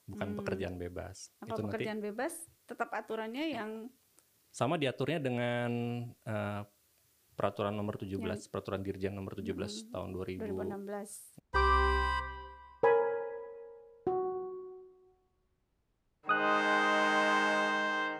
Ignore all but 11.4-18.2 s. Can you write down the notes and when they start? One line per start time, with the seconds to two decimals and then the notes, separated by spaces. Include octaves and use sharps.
11.54 C2 G4 C5 B5 D6
12.83 A#4 C5 C#5 G#5 B5
14.07 F#4
16.29 D#3 G#3 C5 D#6 F#6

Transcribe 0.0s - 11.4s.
bukan pekerjaan bebas. Apa Itu nanti pekerjaan bebas tetap aturannya yang sama diaturnya dengan uh, peraturan nomor 17, peraturan dirjen nomor 17 tahun 2000 2016.